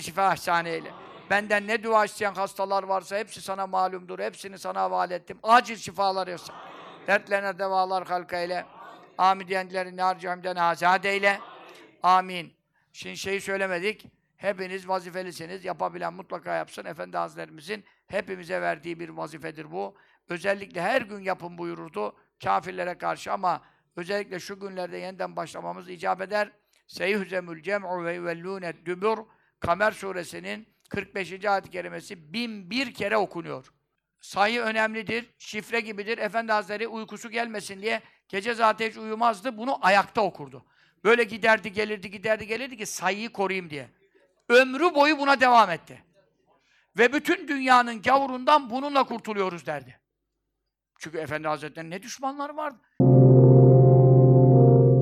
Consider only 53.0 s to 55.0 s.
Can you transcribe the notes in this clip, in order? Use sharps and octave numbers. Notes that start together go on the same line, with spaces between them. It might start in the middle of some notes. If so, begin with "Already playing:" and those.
Already playing: D2 C3 F3 G3
A#3
C4
A#3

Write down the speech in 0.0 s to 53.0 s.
şifa ihsan eyle. Benden ne dua isteyen hastalar varsa hepsi sana malumdur, hepsini sana havale ettim. Acil şifalar yasa. Dertlerine devalar halk eyle. Amin diyenlerin harcamden azad eyle. Amin. Şimdi şeyi söylemedik. Hepiniz vazifelisiniz. Yapabilen mutlaka yapsın. Efendi Hazretlerimizin hepimize verdiği bir vazifedir bu. Özellikle her gün yapın buyururdu kafirlere karşı ama özellikle şu günlerde yeniden başlamamız icap eder. Seyhüzemül cem'u ve yuvellûne dübür Kamer suresinin 45. ayet-i kerimesi bin bir kere okunuyor. Sayı önemlidir, şifre gibidir. Efendi Hazretleri uykusu gelmesin diye gece zaten hiç uyumazdı, bunu ayakta okurdu. Böyle giderdi, gelirdi, giderdi, gelirdi ki sayıyı koruyayım diye. Ömrü boyu buna devam etti. Ve bütün dünyanın gavurundan bununla kurtuluyoruz derdi. Çünkü Efendi Hazretleri'nin ne düşmanları vardı.